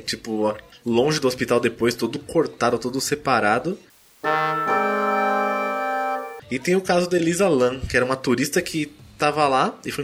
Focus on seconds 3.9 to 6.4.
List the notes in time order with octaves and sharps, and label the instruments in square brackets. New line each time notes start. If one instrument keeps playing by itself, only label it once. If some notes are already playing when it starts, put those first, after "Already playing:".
[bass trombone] D#3 [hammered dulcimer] A4
[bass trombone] G#3 [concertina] C4 D5 G5 [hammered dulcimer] A4 A#4